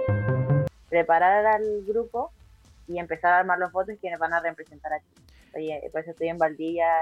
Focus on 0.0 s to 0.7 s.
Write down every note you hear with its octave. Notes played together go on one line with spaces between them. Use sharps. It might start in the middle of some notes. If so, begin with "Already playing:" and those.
Already playing: C5
G#2
C3
D3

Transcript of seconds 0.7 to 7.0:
preparar al grupo y empezar a armar los votos que nos van a representar a Chile. Oye, por eso estoy en Valdivia